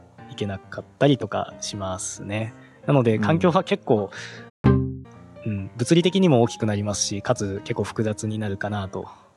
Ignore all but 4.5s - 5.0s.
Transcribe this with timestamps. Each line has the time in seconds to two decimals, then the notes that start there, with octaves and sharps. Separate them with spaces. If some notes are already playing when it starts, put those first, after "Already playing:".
4.64 E2 C3 G3 C4 G4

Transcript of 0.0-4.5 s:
いけなかったりとかしますね。なので環境は結構、